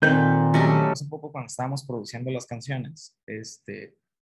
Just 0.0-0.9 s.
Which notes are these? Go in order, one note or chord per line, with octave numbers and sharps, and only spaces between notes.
A#2 D#3 A#3 C4 A4 B4 G6
F#3 A3 C#4 G4 A4 D#5